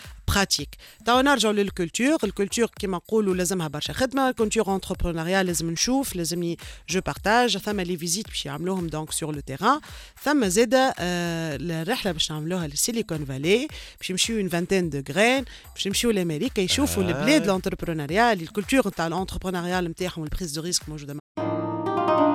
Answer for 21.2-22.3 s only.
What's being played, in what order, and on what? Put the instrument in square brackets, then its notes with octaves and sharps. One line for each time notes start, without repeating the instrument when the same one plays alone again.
[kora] A2 F3 A#3 D4 D#4
G4
F4
D#4
D4